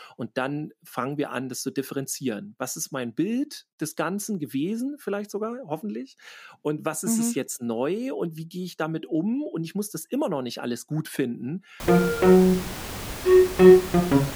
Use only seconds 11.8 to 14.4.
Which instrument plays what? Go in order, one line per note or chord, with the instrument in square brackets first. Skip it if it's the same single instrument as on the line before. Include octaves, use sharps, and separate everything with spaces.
[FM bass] F3 [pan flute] A#4
[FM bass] F#3
[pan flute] F#4
[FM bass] F#3 [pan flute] F#4
[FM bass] F3
C#3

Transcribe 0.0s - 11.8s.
und dann fangen wir an, das zu differenzieren. Was ist mein Bild des Ganzen gewesen, vielleicht sogar, hoffentlich? Und was ist mhm. es jetzt neu und wie gehe ich damit um? Und ich muss das immer noch nicht alles gut finden,